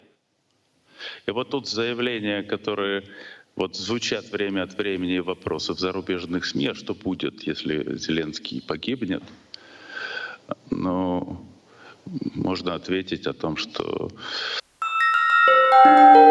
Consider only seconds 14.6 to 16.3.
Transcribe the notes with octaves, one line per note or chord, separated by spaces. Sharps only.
E6
A#6
F6
E6
C5
G5
D4
G5
A#4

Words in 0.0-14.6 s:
актор? И вот тут заявления, которые вот звучат время от времени вопросы в зарубежных СМИ, а что будет, если Зеленский погибнет? Но можно ответить о том, что